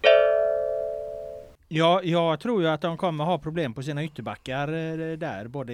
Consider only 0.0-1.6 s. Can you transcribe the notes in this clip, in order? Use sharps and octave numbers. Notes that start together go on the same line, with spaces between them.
A4 C5 D5 E5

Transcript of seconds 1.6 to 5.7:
Ja, jag tror ju att de kommer ha problem på sina ytterbackar eh, där, både